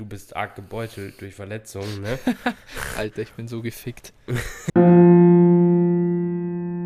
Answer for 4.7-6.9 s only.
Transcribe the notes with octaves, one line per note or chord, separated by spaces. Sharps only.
F3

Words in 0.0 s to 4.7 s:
Du bist arg gebeutelt durch Verletzungen, ne? Alter, ich bin so gefickt.